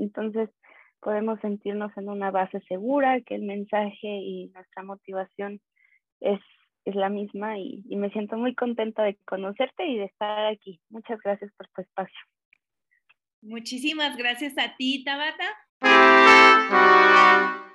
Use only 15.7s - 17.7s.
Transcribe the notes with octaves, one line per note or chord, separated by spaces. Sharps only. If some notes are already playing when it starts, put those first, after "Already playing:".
A3 C4 E4 G4 G#4
A4
G3 C4 D#4 F#4
G4